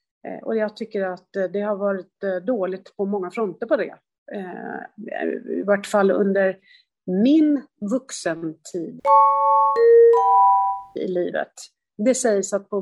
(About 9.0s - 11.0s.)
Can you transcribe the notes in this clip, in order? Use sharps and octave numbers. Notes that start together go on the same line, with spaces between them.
C#5 A5 C#6
A#4
G5 B5